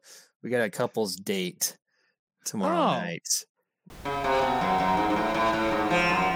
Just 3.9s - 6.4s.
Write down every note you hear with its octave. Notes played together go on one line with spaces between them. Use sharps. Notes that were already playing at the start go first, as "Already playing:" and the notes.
C#3
C3
B2
F#2
F#2
G#2
G#2
A2
A2
A2
G#2
F3
F#2